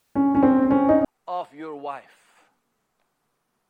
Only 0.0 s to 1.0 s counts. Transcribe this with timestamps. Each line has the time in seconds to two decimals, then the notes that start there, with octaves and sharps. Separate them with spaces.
0.15 C#4
0.35 C#4
0.43 C4
0.71 C#4
0.89 D#4